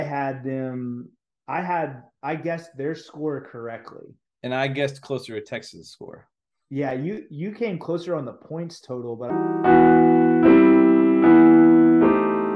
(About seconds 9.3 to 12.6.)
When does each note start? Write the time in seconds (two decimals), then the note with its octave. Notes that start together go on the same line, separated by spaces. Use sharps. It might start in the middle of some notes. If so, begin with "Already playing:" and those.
Already playing: E3 G3 D#4 F#4
9.64 E3 B3 F#4
10.43 G3 C4 E4
11.22 E3 B3 E4
12.01 A3 D#4 G4 C5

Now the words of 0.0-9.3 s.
had them. I had I guessed their score correctly. And I guessed closer to Texas score. Yeah, you you came closer on the points total, but